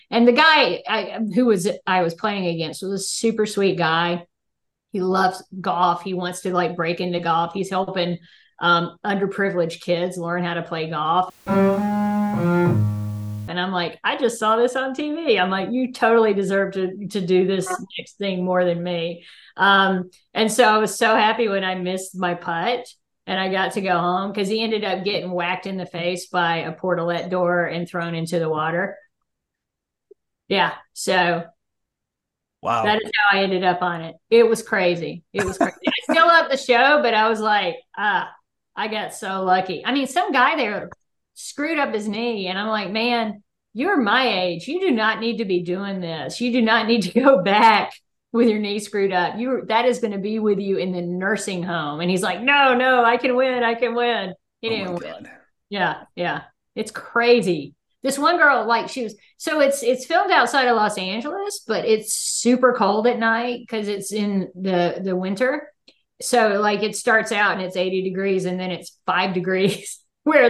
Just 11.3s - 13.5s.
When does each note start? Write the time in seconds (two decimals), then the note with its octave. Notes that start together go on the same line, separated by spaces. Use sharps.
11.48 G3
11.78 G#3
12.38 F3
12.68 G#2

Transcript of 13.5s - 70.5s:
And I'm like, I just saw this on TV. I'm like, you totally deserve to to do this next thing more than me. Um, and so I was so happy when I missed my putt and I got to go home because he ended up getting whacked in the face by a portalette door and thrown into the water. Yeah, so Wow. that is how I ended up on it. It was crazy. It was crazy. I still love the show, but I was like, ah, I got so lucky. I mean, some guy there screwed up his knee, and I'm like, man, you're my age. You do not need to be doing this. You do not need to go back with your knee screwed up. You that is going to be with you in the nursing home. And he's like, no, no, I can win. I can win. He oh didn't my win. god. Yeah, yeah. It's crazy. This one girl, like she was so it's it's filmed outside of Los Angeles, but it's super cold at night because it's in the the winter. So like it starts out and it's 80 degrees and then it's five degrees where